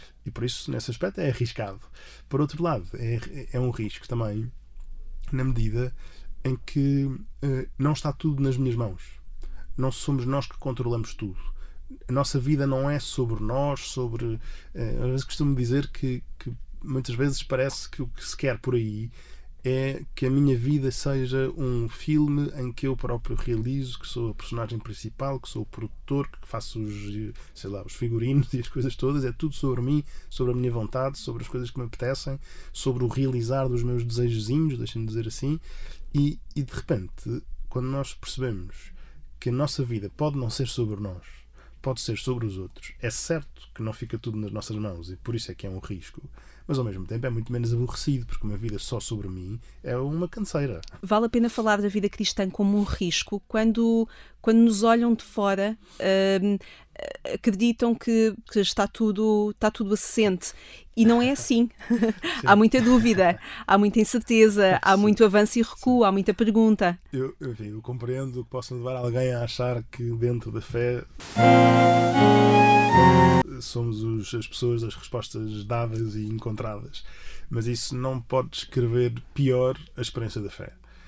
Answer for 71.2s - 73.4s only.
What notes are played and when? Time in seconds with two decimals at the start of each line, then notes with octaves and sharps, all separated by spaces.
71.36 A#2 F3 C4 F5
71.75 F5
72.13 A#2 G#3 C#4 F#5
72.52 G#5
72.91 F2 C3 F#3 C4 A#5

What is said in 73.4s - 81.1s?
somos os, as pessoas das respostas dadas e encontradas mas isso não pode descrever pior a experiência da fé.